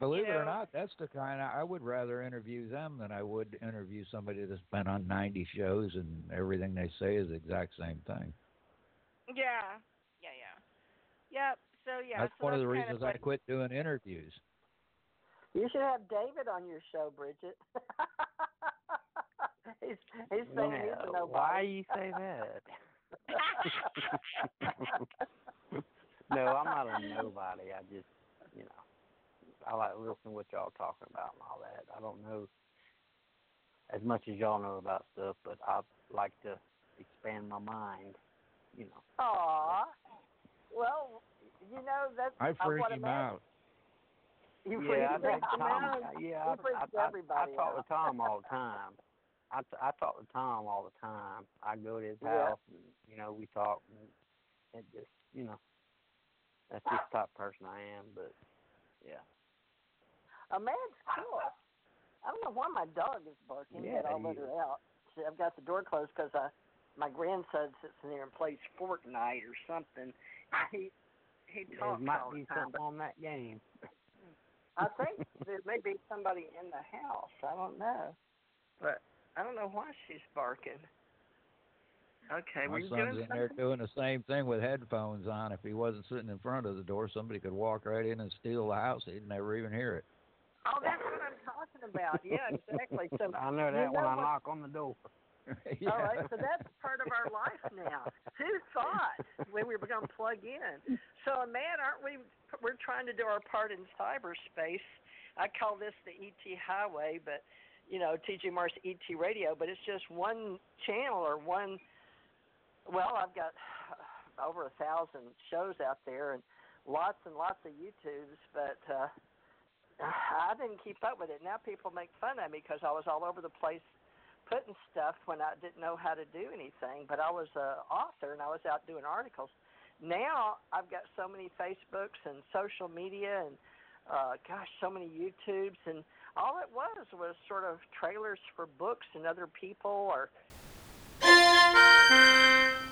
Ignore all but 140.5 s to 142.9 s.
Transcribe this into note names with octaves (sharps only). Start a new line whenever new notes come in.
F4 C6 A6
A#4 G6
C4